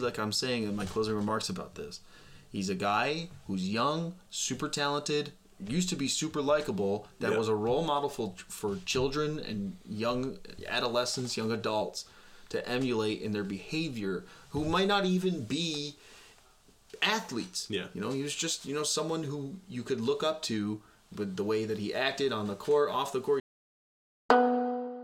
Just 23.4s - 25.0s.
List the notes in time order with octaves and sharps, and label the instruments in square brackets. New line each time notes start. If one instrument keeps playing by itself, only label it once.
[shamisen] B3